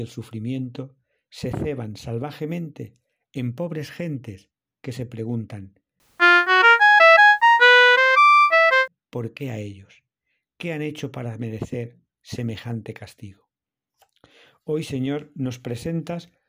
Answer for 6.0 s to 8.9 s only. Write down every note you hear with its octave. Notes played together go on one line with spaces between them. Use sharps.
F4
F#4
A#4
G#5
E5
G#5
A#5
B4
C5
D6
E5
C5